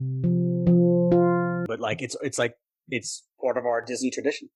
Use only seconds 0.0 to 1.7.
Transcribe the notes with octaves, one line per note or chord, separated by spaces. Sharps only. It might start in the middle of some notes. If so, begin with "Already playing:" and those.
Already playing: C3
F3
F3
F4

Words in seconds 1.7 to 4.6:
But like, it's it's like it's part of our Disney tradition.